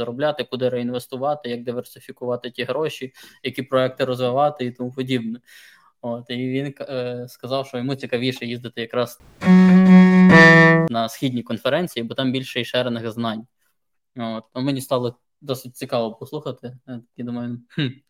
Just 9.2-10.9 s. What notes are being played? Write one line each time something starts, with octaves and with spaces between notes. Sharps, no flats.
F#3
F#3
E3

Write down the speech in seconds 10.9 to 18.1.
на східні конференції, бо там більше і шерених знань. От, Мені стало досить цікаво послухати. Я думаю, хм,